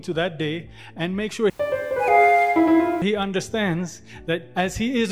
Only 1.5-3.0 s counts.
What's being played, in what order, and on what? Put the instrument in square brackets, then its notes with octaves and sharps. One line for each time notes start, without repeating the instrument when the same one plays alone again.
[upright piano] D5
C5
C5
[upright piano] B4 [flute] G#5
[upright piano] G#4 [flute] F5
[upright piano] E4
E4
F4